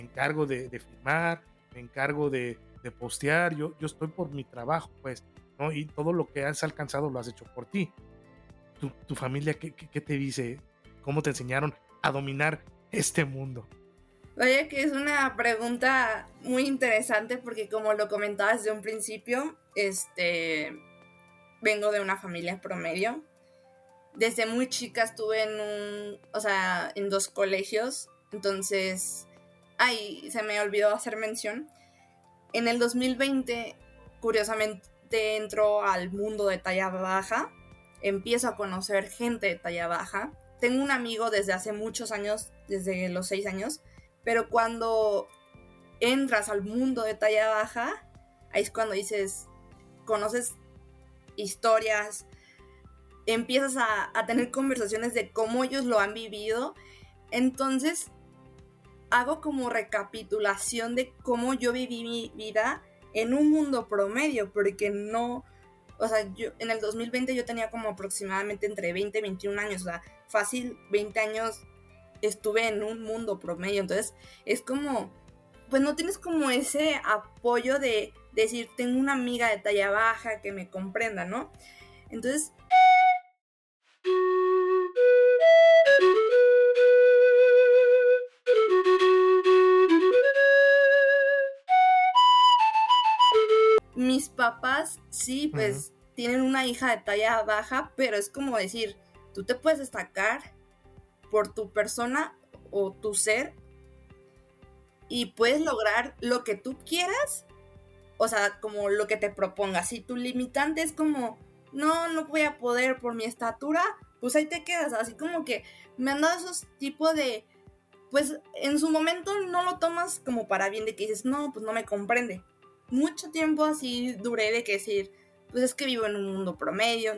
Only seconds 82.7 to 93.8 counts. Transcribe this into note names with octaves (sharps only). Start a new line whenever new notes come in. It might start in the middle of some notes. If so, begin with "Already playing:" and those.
F#5
F#4
B4
E5
C#5
F#4
A4
B4
B4
B4
A4
F#4
F#4
F#4
F#4
E4
F#4
B4
C#5
C#5
F#5
B5
A5
A5
B5
A5
B5
A4
A4